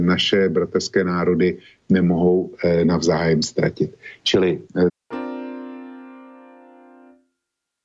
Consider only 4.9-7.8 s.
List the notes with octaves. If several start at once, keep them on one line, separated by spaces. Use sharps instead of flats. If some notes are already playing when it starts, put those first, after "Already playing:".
C4 D4 F4 A#4